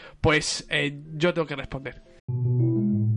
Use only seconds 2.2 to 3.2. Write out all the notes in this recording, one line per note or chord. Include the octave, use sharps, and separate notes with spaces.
B2
B2
E4
G#3
A2